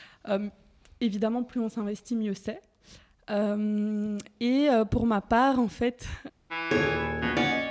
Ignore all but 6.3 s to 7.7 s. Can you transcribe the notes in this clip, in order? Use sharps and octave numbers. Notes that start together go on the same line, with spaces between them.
E3
D#1 G#4 A4 C#5
A#1 B2
C#4 D5 F#5
D#5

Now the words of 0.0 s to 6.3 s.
Euh, évidemment, plus on s'investit, mieux c'est. Euh, et euh, pour ma part, en fait,